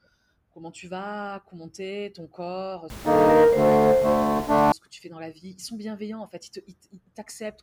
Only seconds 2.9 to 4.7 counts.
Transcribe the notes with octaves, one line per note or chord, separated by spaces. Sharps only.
G2 D#3 A#3 D#4 A4
A#4
D2 D3 A3 C5
C5
D2 D3 A3
D3 A3 D4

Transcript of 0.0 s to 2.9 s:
comment tu vas, comment t'es, ton corps,